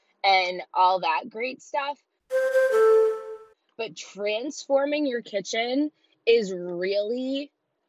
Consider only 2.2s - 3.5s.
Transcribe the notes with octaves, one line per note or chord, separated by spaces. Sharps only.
C5
C5
A4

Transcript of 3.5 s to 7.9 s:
But transforming your kitchen is really